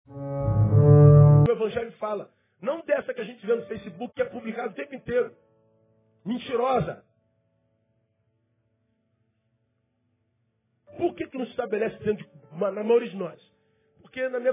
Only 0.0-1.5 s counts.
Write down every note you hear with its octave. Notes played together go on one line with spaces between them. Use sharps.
C#3
A1 G#2
D3
A1 A2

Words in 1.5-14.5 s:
o Evangelho fala. Não dessa que a gente vê no Facebook, que é publicado o tempo inteiro. Mentirosa. Por que, que não se estabelece dentro de, na maioria de nós? Porque, na minha